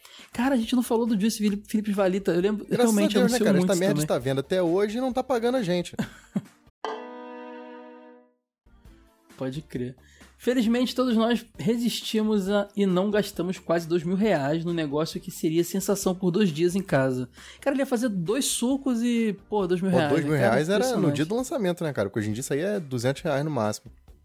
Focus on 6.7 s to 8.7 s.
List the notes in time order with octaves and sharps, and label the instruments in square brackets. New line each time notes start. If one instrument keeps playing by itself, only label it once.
[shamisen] A3 [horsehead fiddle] B3 D#4